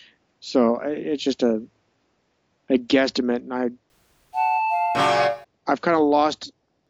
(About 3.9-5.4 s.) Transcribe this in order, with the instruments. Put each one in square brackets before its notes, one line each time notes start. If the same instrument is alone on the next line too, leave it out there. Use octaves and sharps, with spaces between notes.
[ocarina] F#5 [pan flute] A5
[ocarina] F5
[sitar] A#2 C#3 F#3